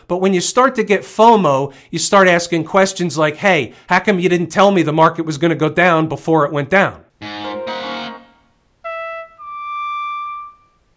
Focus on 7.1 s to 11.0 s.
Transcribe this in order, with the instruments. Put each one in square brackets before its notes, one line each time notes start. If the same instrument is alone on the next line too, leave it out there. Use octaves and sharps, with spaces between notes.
[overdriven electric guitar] G#2
[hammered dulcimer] A#4 C5
[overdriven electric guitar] A#3 F#5 [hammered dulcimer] D#4
[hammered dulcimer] C#4
[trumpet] E5
D6